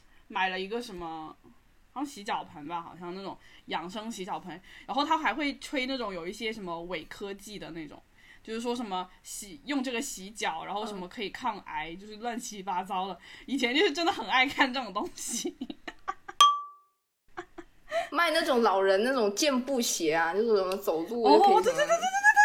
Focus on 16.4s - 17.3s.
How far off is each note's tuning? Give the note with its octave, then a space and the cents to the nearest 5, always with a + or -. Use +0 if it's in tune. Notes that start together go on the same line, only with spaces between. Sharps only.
D6 -25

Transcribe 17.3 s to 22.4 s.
卖那种老人那种健步鞋啊，就是什么走路哦，对对对对对对